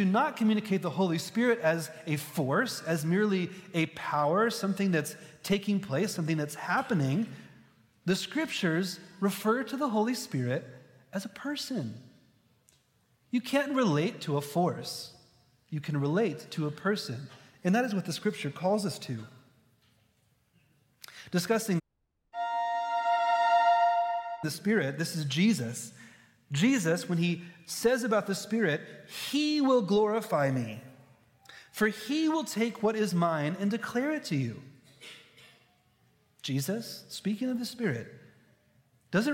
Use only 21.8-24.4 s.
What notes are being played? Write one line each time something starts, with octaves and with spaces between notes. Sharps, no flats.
F5 A#5